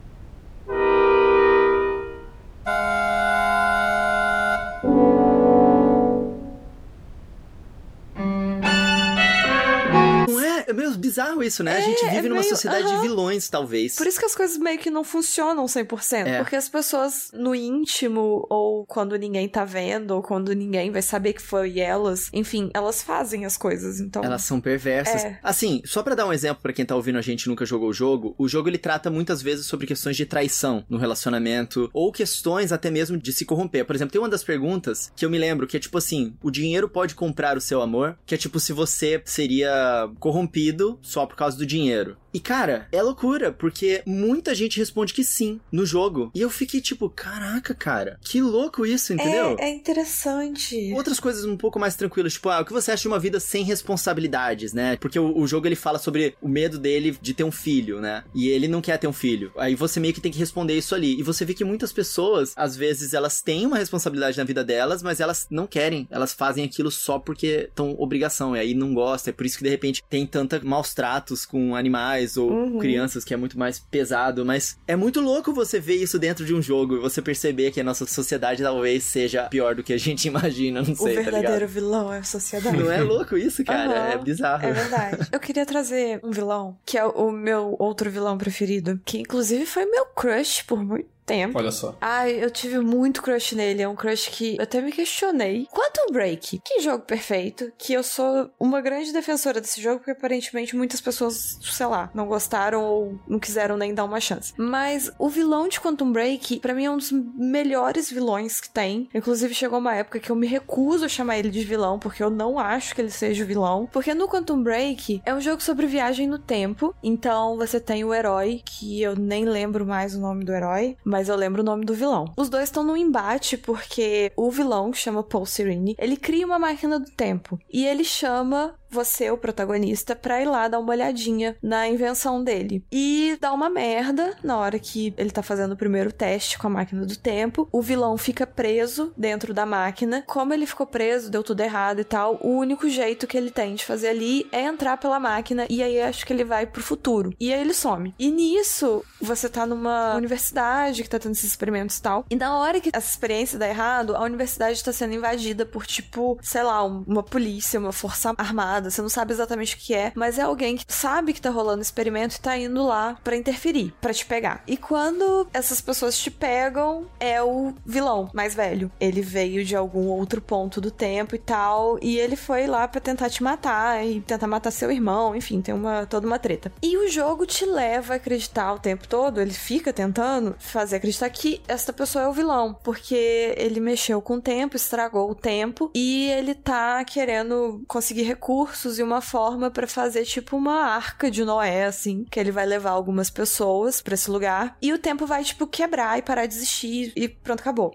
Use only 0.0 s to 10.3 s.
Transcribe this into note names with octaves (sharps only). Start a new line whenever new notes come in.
B3 E4 G4 A#4 B4 D#5
G#3 F5 F#5
G2 D3 B3 C#4
G3
G3 A5 F#6 A6
E5 F#5 F#6 A#6
C4 C#5
E3 A#3 F#4 G#4